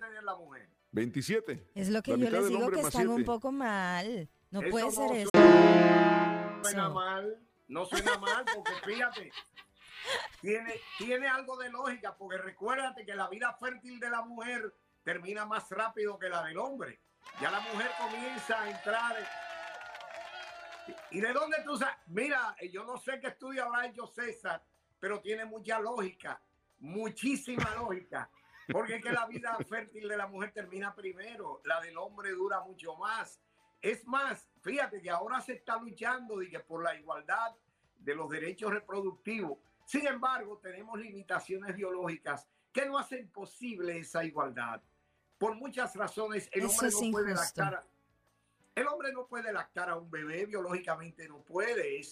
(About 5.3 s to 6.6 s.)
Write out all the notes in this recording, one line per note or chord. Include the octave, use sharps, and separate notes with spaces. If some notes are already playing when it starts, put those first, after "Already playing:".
F3 G#3 E4